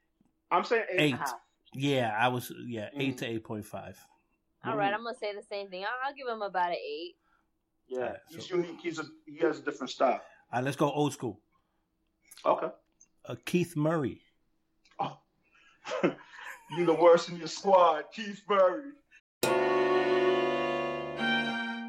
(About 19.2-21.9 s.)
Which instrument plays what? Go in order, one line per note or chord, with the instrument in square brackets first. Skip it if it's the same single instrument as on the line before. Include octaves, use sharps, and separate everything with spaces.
[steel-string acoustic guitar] D2 [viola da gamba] B3 F4 C#5 [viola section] F#4
[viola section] A#3 G5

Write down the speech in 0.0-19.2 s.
I'm saying eight, and a Eight. half. Yeah, I was. Yeah, eight Mm. to eight point five. All right, I'm gonna say the same thing. I'll, I'll give him about an eight. Yeah, he's so- unique. He's a he has a different style. All right, let's go old school. Okay. Uh, Keith Murray. Oh. you the worst in your squad, Keith Murray.